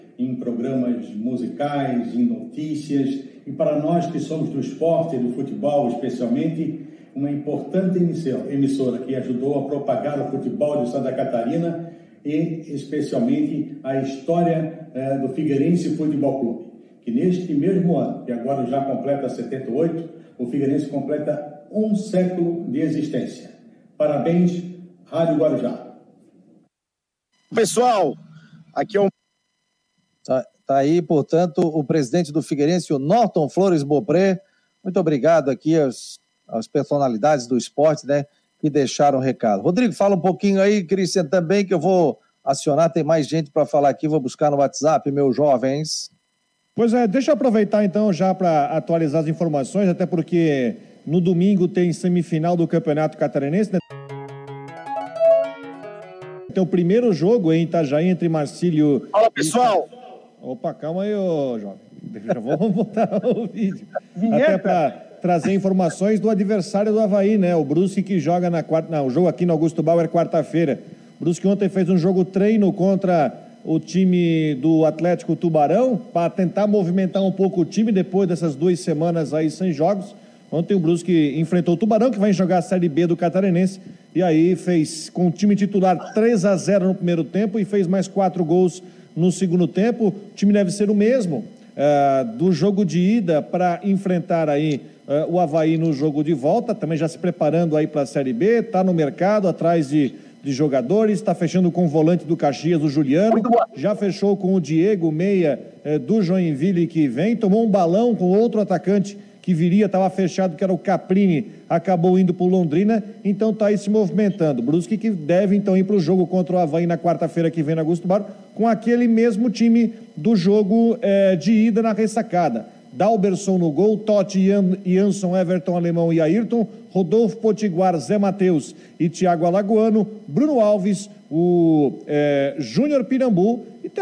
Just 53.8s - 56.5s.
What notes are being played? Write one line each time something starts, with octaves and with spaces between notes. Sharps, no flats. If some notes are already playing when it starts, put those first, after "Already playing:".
Already playing: A#5
C#3
C#3
C#3
C#3
E3
F#5
C#4 G#5
E5
F#5
E3
E5
C#4
C#5
C#4 A#4
E3
F#4
G#3
F#3 F#4
D#3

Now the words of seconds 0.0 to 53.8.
em programas musicais, em notícias. E para nós que somos do esporte do futebol, especialmente, uma importante emissora que ajudou a propagar o futebol de Santa Catarina e especialmente a história eh, do Figueirense Futebol Clube, que neste mesmo ano, que agora já completa 78, o Figueirense completa um século de existência. Parabéns, Rádio Guarujá. Pessoal, aqui é o Tá, tá, aí, portanto, o presidente do Figueirense, o Norton Flores Bopré. Muito obrigado aqui aos as personalidades do esporte, né, que deixaram recado. Rodrigo, fala um pouquinho aí, Cristian, também, que eu vou acionar, tem mais gente para falar aqui, vou buscar no WhatsApp, meus jovens. Pois é, deixa eu aproveitar então já para atualizar as informações, até porque no domingo tem semifinal do Campeonato Catarinense, né?